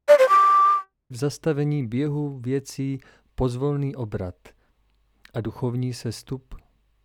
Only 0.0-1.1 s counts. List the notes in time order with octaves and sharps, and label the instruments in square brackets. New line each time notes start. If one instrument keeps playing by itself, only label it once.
[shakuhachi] D5
C5
D6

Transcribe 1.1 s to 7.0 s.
v zastavení běhu věcí pozvolný obrat a duchovní sestup